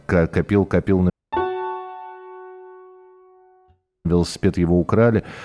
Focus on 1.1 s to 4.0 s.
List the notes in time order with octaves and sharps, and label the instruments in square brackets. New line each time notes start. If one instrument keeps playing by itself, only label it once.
[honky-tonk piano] F#4 A5